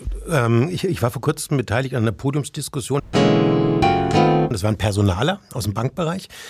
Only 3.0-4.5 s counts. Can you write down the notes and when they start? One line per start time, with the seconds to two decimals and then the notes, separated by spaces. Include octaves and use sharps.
3.13 B2 D3 E3 G#3 A#3 C#4
3.82 F#2 C#3 A3 F4 F#4 G5
4.13 D#3 A3 B3 C4 F4